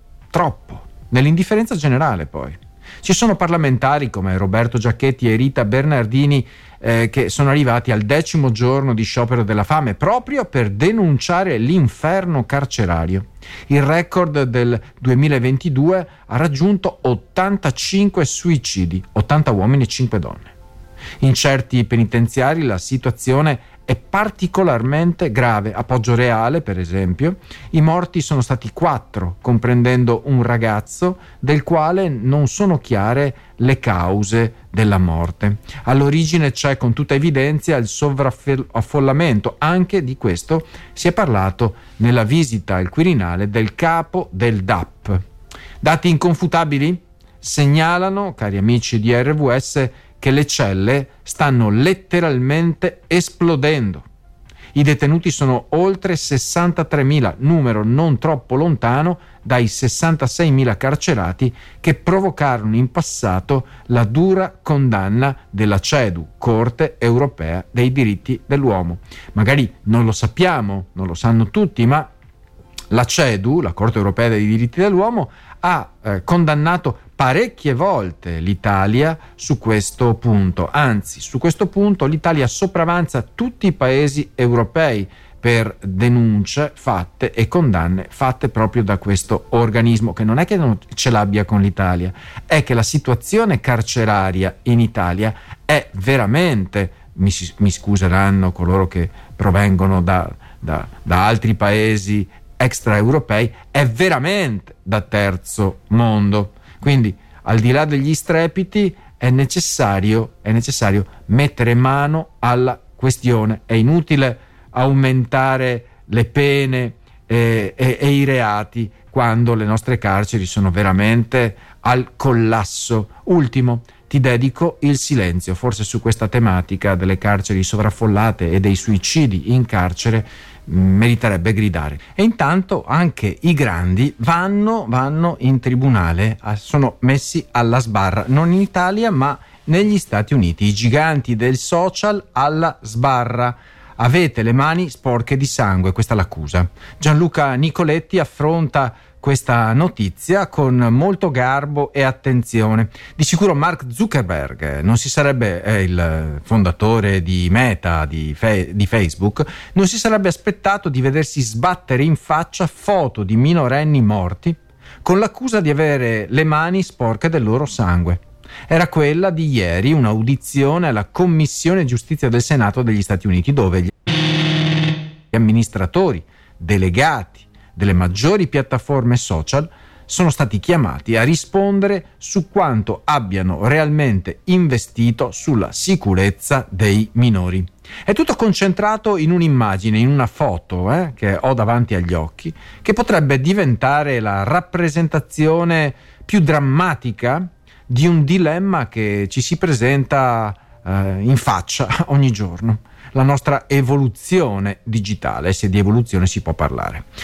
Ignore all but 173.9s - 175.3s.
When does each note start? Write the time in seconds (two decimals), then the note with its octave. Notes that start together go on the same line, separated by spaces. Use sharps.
174.08 D#3 F3